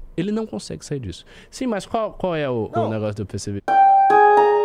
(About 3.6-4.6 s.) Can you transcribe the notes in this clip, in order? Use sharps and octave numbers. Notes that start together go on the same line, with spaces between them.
G5
G#4
A#5